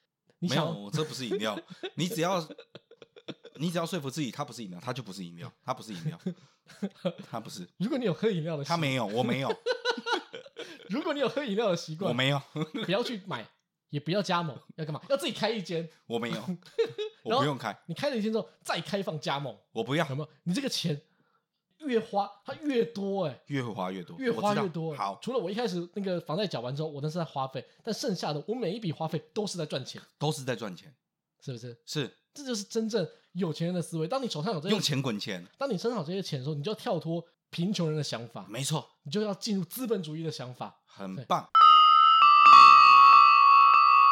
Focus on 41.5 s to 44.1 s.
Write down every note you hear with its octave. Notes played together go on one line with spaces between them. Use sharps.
E6
D#6
D6
D6
C#6
D6
D6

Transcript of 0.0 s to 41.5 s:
你没有，这不是饮料。你只要你只要说服自己，它不是饮料，它就不是饮料，它不是饮料，它不是。如果你有喝饮料的习惯，他没有，我没有。如果你有喝饮料的习惯，我没有。不要去买，也不要加盟，要干嘛？要自己开一间。我没有，我不用开。你开了一间之后，再开放加盟，我不要。有没有？你这个钱。越花它越多哎、欸，越花越多，越花越多。好，除了我一开始那个房贷缴完之后，我那是在花费，但剩下的我每一笔花费都是在赚钱，都是在赚钱，是不是？是，这就是真正有钱人的思维。当你手上有这些用钱滚钱，当你身上有这些钱的时候，你就要跳脱贫穷人的想法，没错，你就要进入资本主义的想法，很棒。